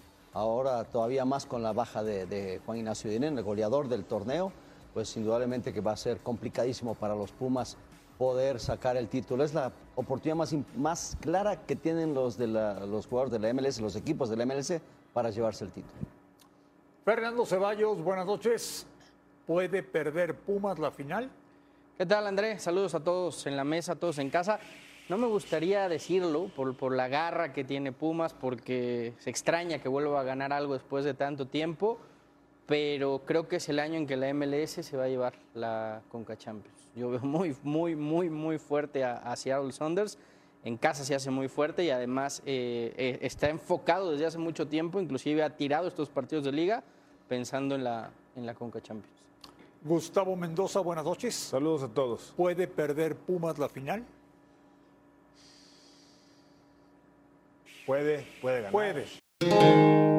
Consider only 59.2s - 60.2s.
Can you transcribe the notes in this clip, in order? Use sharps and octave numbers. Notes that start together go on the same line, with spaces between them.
F3
G#3
D#3